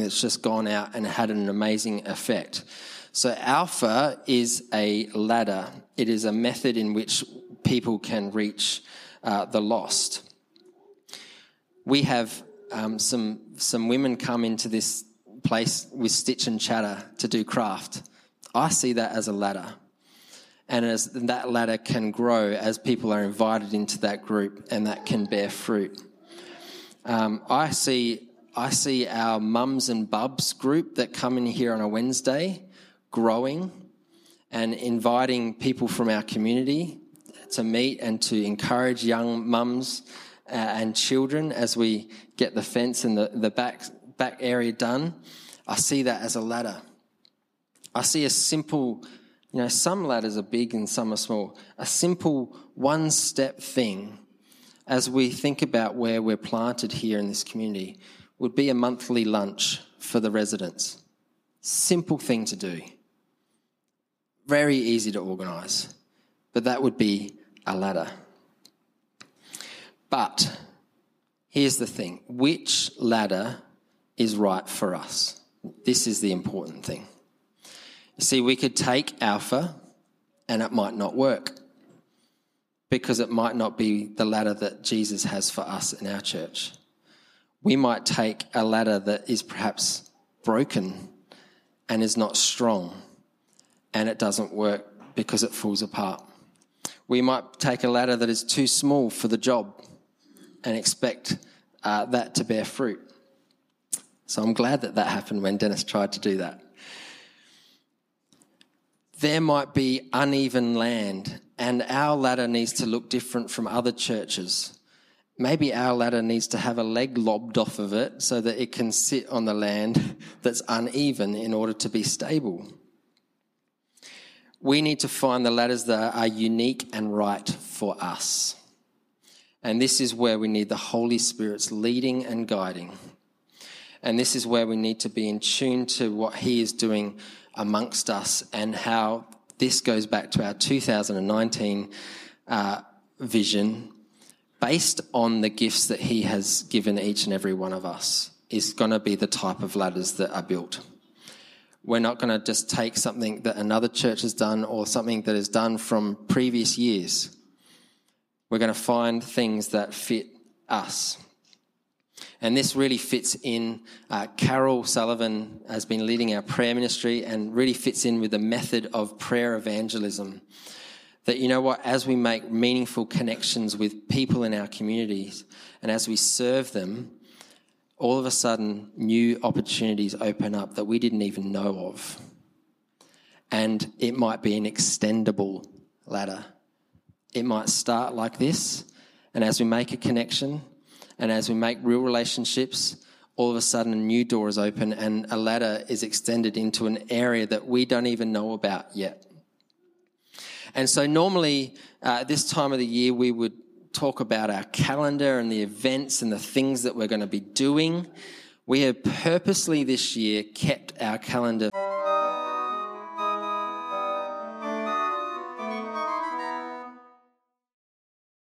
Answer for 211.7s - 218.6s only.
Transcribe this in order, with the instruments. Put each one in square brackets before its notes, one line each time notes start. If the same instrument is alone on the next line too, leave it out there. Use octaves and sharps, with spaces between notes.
[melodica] G3 B5
C6
D#4
D#6
B3
F#4
G#3
E4
G#3 D#6
E4 D#6
B3
G3
D#4
A3
D4 D6
F#4 D#6
F4
B3
A3 D6
C#6
D#4
C#6
E4 C6
B5
B3
A#5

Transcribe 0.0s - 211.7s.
that's just gone out and had an amazing effect. So Alpha is a ladder. It is a method in which people can reach uh, the lost. We have um, some some women come into this place with Stitch and Chatter to do craft. I see that as a ladder. And as that ladder can grow as people are invited into that group and that can bear fruit. Um, I see I see our mums and bubs group that come in here on a Wednesday growing and inviting people from our community to meet and to encourage young mums uh, and children as we get the fence and the, the back, back area done. I see that as a ladder. I see a simple, you know, some ladders are big and some are small. A simple one step thing as we think about where we're planted here in this community would be a monthly lunch for the residents. Simple thing to do very easy to organise, but that would be a ladder. But here's the thing which ladder is right for us? This is the important thing. See, we could take Alpha and it might not work because it might not be the ladder that Jesus has for us in our church. We might take a ladder that is perhaps broken and is not strong and it doesn't work because it falls apart. We might take a ladder that is too small for the job and expect uh, that to bear fruit. So I'm glad that that happened when Dennis tried to do that. There might be uneven land, and our ladder needs to look different from other churches. Maybe our ladder needs to have a leg lobbed off of it so that it can sit on the land that's uneven in order to be stable we need to find the ladders that are unique and right for us. And this is where we need the Holy Spirit's leading and guiding. And this is where we need to be in tune to what He is doing amongst us and how this goes back to our 2019 uh, vision based on the gifts that He has given each and every one of us is going to be the type of ladders that are built. We're not going to just take something that another church has done or something that is done from previous years. We're going to find things that fit us. And this really fits in. Uh, Carol Sullivan has been leading our prayer ministry and really fits in with the method of prayer evangelism. That, you know what, as we make meaningful connections with people in our communities and as we serve them, all of a sudden new opportunities open up that we didn't even know of. And it might be an extendable ladder. It might start like this, and as we make a connection and as we make real relationships, all of a sudden a new door is open and a ladder is extended into an area that we don't even know about yet. And so normally, uh, this time of the year, we would talk about our calendar and the events and the things that we're going to be doing. We have purposely this year kept our calendar